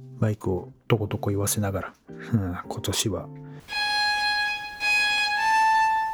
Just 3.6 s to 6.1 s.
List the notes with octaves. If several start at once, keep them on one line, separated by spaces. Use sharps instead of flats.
G#5
G#5
A5